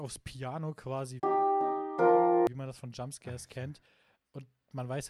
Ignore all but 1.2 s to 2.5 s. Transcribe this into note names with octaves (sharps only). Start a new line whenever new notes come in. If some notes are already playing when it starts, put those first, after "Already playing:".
D#4 G4
D#4
F3 F4 A#4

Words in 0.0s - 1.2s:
aufs Piano quasi,